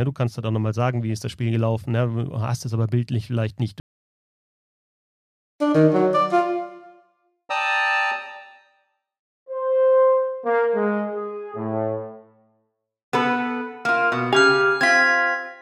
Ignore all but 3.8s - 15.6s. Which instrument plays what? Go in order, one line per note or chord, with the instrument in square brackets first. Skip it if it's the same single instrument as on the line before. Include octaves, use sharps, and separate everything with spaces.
[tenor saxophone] D4
D#3
F#3
D5
F4
[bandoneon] D5 G5 A5 A#5 D#6 E6
[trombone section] C5
A#3
G#3
G#4
A2
[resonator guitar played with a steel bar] B3 A4 B4
A#3 F4
B2
[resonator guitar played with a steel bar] C#3 G#5 [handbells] G4 F6
[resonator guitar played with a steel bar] C4 F4 [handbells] G#6 B6